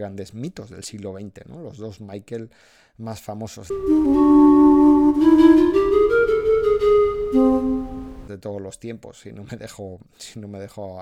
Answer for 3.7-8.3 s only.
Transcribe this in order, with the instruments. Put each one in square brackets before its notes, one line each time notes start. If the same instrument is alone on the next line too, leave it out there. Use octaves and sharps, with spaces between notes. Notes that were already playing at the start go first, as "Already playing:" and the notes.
Already playing: [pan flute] G4
[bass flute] D#4
C#4
[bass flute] D4 [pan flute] F#4
[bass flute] D4
[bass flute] D#4 [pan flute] E4
[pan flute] E4
F4
G4
G#4
A#4
A4
A4
G#4
G#4
[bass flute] C4 [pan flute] G#4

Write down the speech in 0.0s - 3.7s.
grandes mitos del siglo XX, ¿no? Los dos Michael más famosos